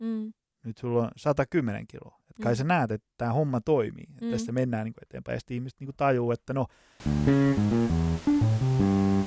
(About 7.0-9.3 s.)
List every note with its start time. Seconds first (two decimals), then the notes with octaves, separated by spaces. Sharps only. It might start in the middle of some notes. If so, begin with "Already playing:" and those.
7.06 D2
7.27 C#3
7.57 G#2
7.71 A#2
7.90 E2
8.27 D4
8.41 A2
8.61 C3
8.79 G2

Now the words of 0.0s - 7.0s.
Mm. Nyt sulla on 110 kiloa. Et kai mm. sä näet, että tämä homma toimii. Että mm. tässä mennään niin kuin eteenpäin. Ja sitten ihmiset niin kuin tajuu, että no,